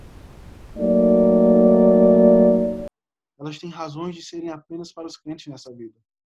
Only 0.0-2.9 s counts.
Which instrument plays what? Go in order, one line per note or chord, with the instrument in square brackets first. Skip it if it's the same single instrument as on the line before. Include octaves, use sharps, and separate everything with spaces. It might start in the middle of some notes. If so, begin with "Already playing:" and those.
[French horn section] F#3 A3 A#3 D#4 D5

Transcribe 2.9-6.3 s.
elas têm razões de serem apenas para os crentes nessa vida.